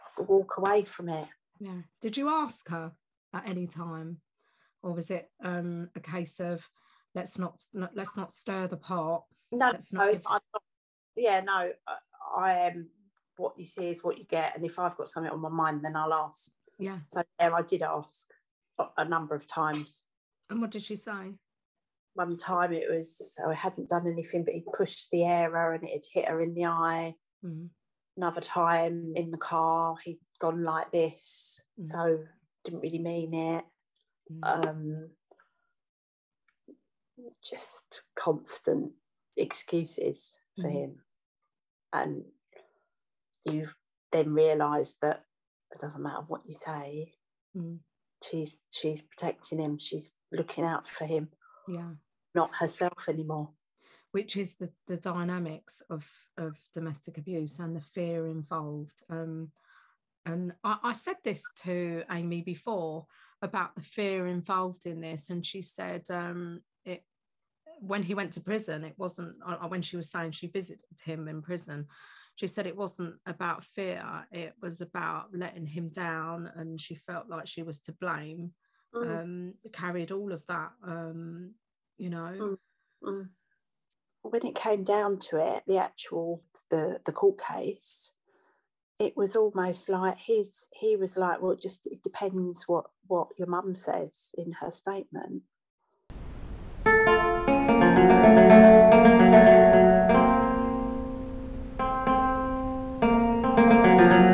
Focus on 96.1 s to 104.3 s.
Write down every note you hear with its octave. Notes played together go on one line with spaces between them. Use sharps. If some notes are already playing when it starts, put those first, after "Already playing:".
A4
F4
C#4
A#3
F3
F#3
A#3
A3
F#3
A3
A#3
A#3
F#3
A3
F#3
F#3
A#3
C4
C4
C4
A#3
C4
A#3
A#3
F#3
F3
F#3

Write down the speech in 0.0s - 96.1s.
walk away from it yeah. Did you ask her at any time, or was it um, a case of let's not let's not stir the pot? no, Let's not no give- I'm not, yeah no I, I am what you see is what you get and if i've got something on my mind then i'll ask Yeah. so yeah i did ask a, number of times And what did she say? one time it was I hadn't done anything, but he pushed the error and it had hit her in the eye. Mm. Another time in the car, he'd gone like this, Mm. so didn't really mean it. Mm. Um, just constant excuses for Mm. him. And you've then realised that it doesn't matter what you say, Mm. she's she's protecting him, she's looking out for him, Yeah. not herself anymore. Which is the, the dynamics of, of domestic abuse and the fear involved. Um, and I, I said this to Amy before about the fear involved in this, and she said um, it when he went to prison. It wasn't uh, when she was saying she visited him in prison. She said it wasn't about fear; it was about letting him down, and she felt like she was to blame. Mm, Um, carried all of that, um, you know. mm. When it came down to it, the actual the the court case, it was almost like his he was like, well, just it depends what what your mum says in her statement.